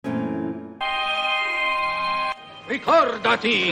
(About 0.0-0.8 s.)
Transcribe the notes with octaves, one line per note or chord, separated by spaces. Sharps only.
F#2 A#2 E3 A3 C4 C#4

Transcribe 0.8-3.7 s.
Ricordati